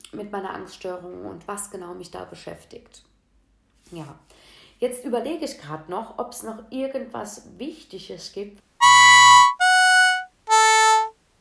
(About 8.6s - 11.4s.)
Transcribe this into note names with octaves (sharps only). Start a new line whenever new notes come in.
B5 C#6
F#5
A4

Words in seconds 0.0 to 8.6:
mit meiner Angststörung und was genau mich da beschäftigt. Ja, Jetzt überlege ich gerade noch, ob es noch irgendwas Wichtiges gibt,